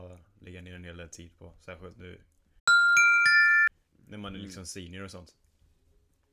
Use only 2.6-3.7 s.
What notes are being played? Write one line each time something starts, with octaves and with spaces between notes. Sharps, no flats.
F6
D7
A6